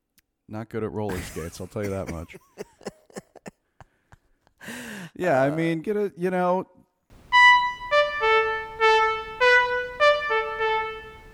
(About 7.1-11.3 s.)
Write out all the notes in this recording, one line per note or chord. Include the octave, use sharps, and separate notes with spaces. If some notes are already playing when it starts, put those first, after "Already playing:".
B5
D5
A4
A4
B4
D5
A4
A4